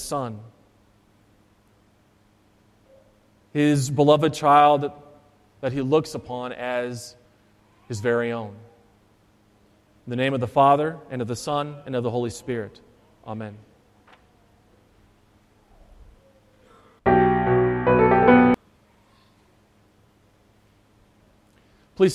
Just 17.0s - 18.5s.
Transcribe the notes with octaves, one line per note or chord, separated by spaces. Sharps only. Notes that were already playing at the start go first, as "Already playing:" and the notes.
B1 G4
B2
B1 B4
A4
G4
A4
B3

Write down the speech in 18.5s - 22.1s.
Please